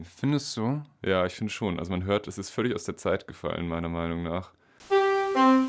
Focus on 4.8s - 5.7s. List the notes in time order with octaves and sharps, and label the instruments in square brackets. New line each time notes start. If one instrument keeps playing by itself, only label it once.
[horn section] G4
C4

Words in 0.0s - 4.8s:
Findest du? Ja, ich finde schon. Also man hört, es ist völlig aus der Zeit gefallen, meiner Meinung nach.